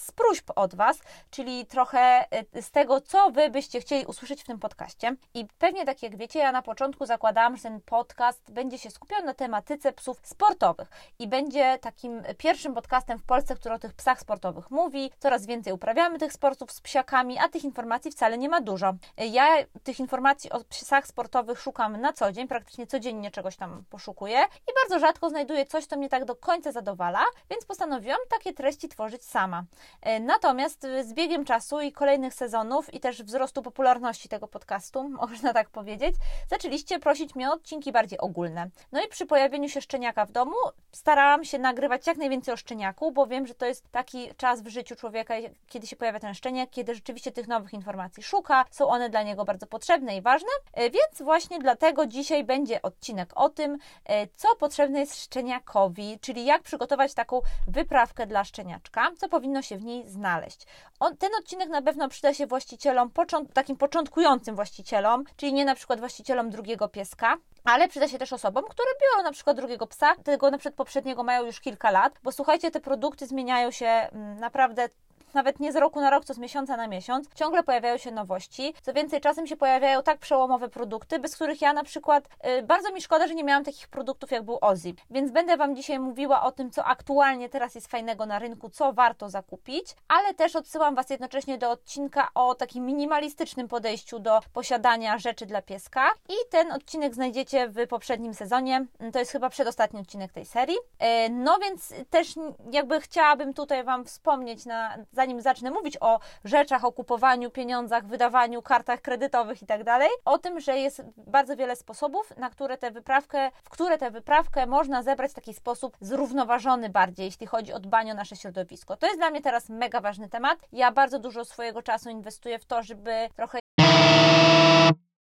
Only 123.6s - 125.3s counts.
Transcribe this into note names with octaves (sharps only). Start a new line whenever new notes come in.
D#3 E4